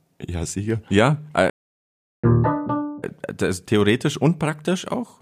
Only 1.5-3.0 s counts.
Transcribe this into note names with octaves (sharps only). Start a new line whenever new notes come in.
D#2 A#2
D4 B4 D#5 A5
D4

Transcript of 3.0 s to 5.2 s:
das ist theoretisch und praktisch auch?